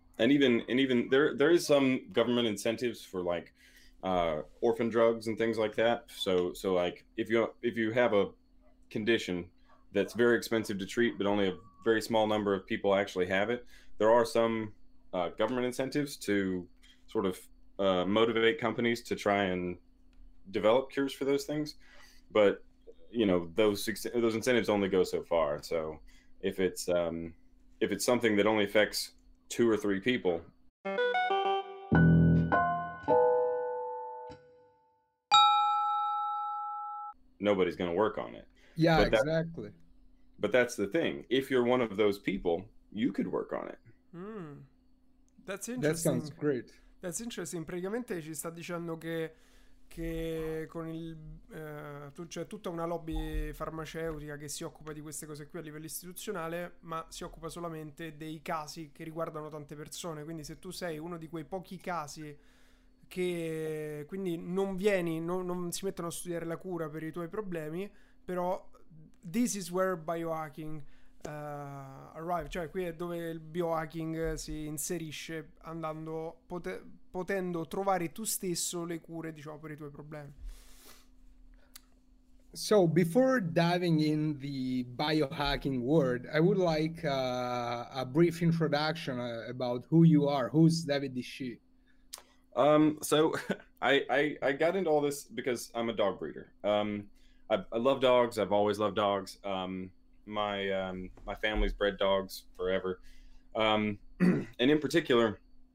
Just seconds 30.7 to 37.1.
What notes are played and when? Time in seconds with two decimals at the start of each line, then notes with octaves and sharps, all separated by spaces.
30.85 G3
30.98 B4
31.14 F#5
31.30 G4
31.45 G4
31.92 E1 F#6
32.52 F5 C6 F#6
33.08 B4 D#5 G#5 A5
35.32 G#5 E6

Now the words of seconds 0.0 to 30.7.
and even and even there there is some government incentives for like uh orphan drugs and things like that. So so like if you if you have a condition that's very expensive to treat but only a very small number of people actually have it there are some uh, government incentives to sort of uh, motivate companies to try and develop cures for those things. But you know those those incentives only go so far. So if it's um if it's something that only affects two or three people,